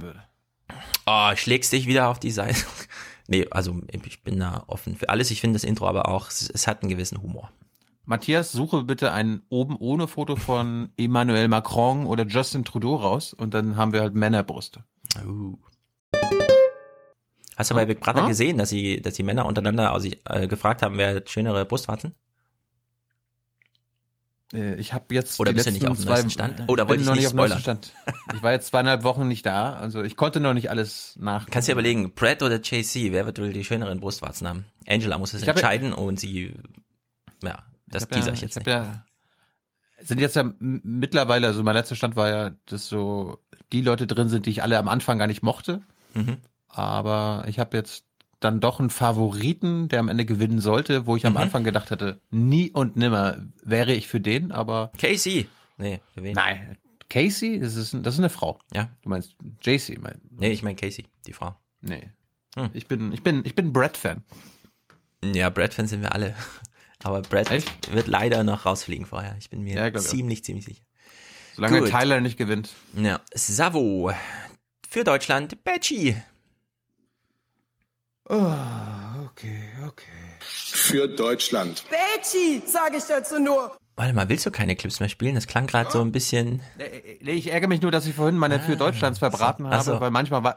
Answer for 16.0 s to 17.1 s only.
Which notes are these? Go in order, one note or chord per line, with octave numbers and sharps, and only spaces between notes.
D5
G#5
G4
D5
C5